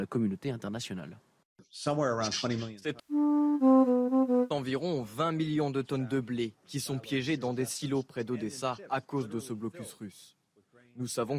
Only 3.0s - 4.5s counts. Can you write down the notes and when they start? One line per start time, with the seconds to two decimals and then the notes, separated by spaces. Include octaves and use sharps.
3.10 D4
3.60 C4
3.85 B3
4.10 C4
4.27 B3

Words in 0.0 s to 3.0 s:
communauté internationale. C'est